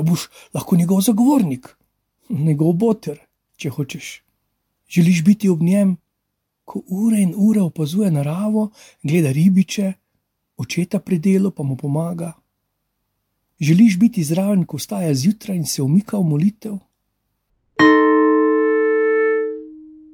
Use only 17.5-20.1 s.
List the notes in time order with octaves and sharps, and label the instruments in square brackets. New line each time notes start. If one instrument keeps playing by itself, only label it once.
[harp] D#4 C6 A#6 [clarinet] A4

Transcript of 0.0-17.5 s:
boš lahko njegov zagovornik, njegov boter, če hočeš. Želiš biti ob njem, ko ure in ure opazuje naravo, gleda ribiče, očeta pri delu pa mu pomaga. Želiš biti zraven, ko vstaja zjutraj in se umika v molitev.